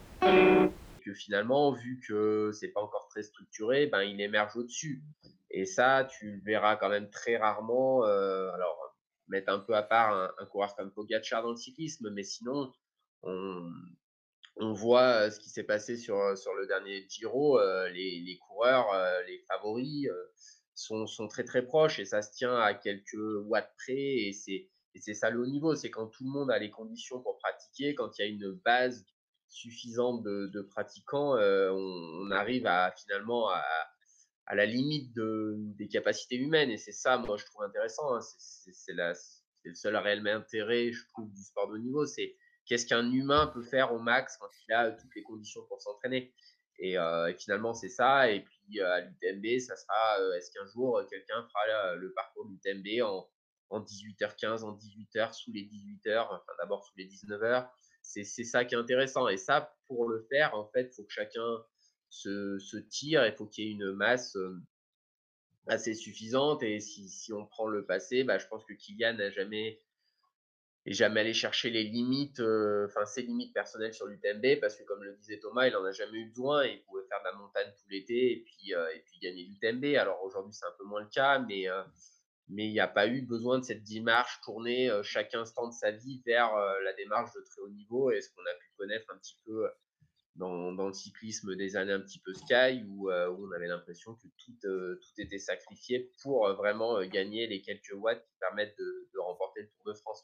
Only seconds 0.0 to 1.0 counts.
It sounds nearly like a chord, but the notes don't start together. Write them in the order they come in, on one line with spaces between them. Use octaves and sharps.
F#4 G3 E3 F#3 D#3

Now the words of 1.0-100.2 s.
que finalement, vu que c'est pas encore très structuré, ben il émerge au-dessus. Et ça, tu le verras quand même très rarement. Euh, alors, mettre un peu à part un, coureur comme Pogacar dans le cyclisme, mais sinon, on, on voit euh, ce qui s'est passé sur, sur le dernier Giro. Euh, les, les, coureurs, euh, les favoris, euh, sont, sont très très proches et ça se tient à quelques watts près. Et c'est et c'est ça le haut niveau, c'est quand tout le monde a les conditions pour pratiquer, quand il y a une base suffisante de, pratiquants, euh, on, arrive finalement à, la limite de, des capacités humaines. Et c'est ça, moi, je trouve intéressant. Hein. C'est le seul réel intérêt, je trouve, du sport de haut niveau. C'est qu'est-ce qu'un humain peut faire au max quand il a toutes les conditions pour s'entraîner. Et, euh, finalement, c'est ça. Et puis, euh, à l'UTMB, ça sera est-ce qu'un jour, quelqu'un fera le parcours de l'UTMB en, en 18h15, en 18h, sous les 18h, enfin d'abord sous les 19h c'est ça qui est intéressant. Et ça, pour le faire, en fait, il faut que chacun se, tire, il faut qu'il y ait une masse euh, assez suffisante. Et si, on prend le passé, bah, je pense que Kylian n'a jamais et jamais allé chercher les limites, euh, enfin ses limites personnelles sur l'UTMB, parce que comme le disait Thomas, il en a jamais eu besoin, il pouvait faire de la montagne tout l'été et puis euh, et gagner l'UTMB. Alors aujourd'hui c'est un peu moins le cas, mais mais il n'y a pas eu besoin de cette démarche tournée euh, chaque instant de sa vie vers euh, la démarche de très haut niveau et ce qu'on a pu connaître un petit peu euh, dans, le cyclisme des années un petit peu sky où, on avait l'impression que tout, tout était sacrifié pour vraiment gagner les quelques watts qui permettent de, remporter le Tour de France.